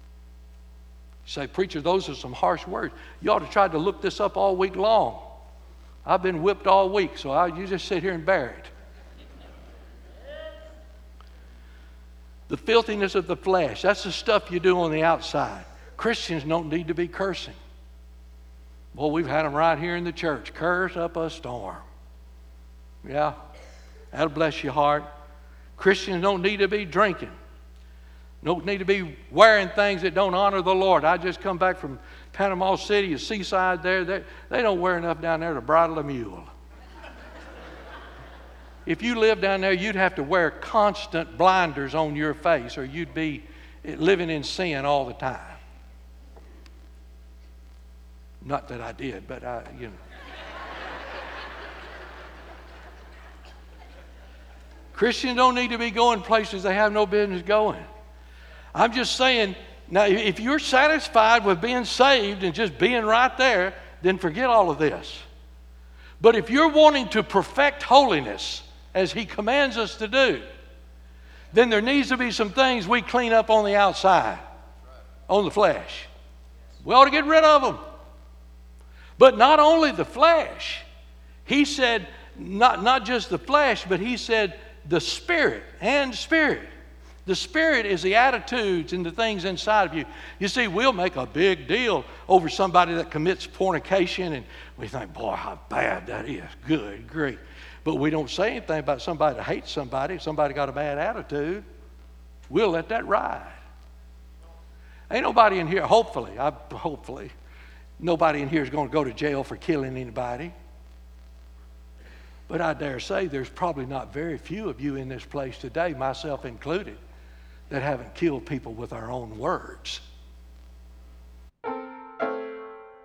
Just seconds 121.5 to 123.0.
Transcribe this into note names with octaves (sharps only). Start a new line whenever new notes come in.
C4 A4 A#4
A3 C4 C#5 E5 F5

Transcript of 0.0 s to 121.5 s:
You say, Preacher, those are some harsh words. You ought to try to look this up all week long. I've been whipped all week, so I, you just sit here and bear it. The filthiness of the flesh, that's the stuff you do on the outside. Christians don't need to be cursing. Well, we've had them right here in the church. Curse up a storm. Yeah, that'll bless your heart. Christians don't need to be drinking. Don't need to be wearing things that don't honor the Lord. I just come back from Panama City, a seaside there. They, they don't wear enough down there to bridle a mule. if you live down there, you'd have to wear constant blinders on your face, or you'd be living in sin all the time. Not that I did, but I, you know. Christians don't need to be going places they have no business going. I'm just saying, now, if you're satisfied with being saved and just being right there, then forget all of this. But if you're wanting to perfect holiness, as He commands us to do, then there needs to be some things we clean up on the outside, on the flesh. We ought to get rid of them. But not only the flesh, He said, not, not just the flesh, but He said the spirit and spirit. The Spirit is the attitudes and the things inside of you. You see, we'll make a big deal over somebody that commits fornication, and we think, boy, how bad that is. Good, great. But we don't say anything about somebody that hates somebody, somebody got a bad attitude. We'll let that ride. Ain't nobody in here, hopefully, I, hopefully, nobody in here is going to go to jail for killing anybody. But I dare say there's probably not very few of you in this place today, myself included, that haven't killed people with our own words.